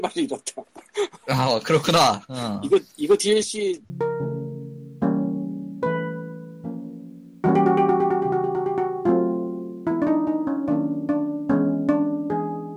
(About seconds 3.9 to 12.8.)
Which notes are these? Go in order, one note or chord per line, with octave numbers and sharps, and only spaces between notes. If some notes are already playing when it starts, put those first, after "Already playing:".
Already playing: C#3 F3
A#4
C#3 E3 A3 C#4
E3 G3 A#3 C#4
E3 A3 C#4 B4
F3 A#3 C#4
E3 G3 A#3 C#4 F#4
G4
F#4
G4
F#4
G4
F#4
C#3 E3 G3 G4
F#4
G4
F#4
G4
F#4
F#3 A3 C4 F4
E3 G#3 B3 E4
D4
D#4
D#4
C#4
D#3 F#3 A#3 C#4 D4
D4
E3 G#3 B3 C#4
D4
E3 G#3 B3 G#4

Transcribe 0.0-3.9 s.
말을 잃었다. 아, 그렇구나. 어. 이거, 이거 DLC